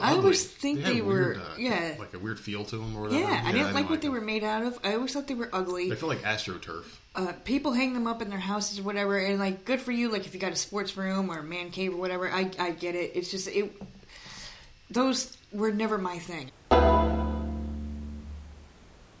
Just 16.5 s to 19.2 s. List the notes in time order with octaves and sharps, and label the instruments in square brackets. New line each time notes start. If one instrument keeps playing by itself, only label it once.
[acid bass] D2 [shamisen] F3 E4 B4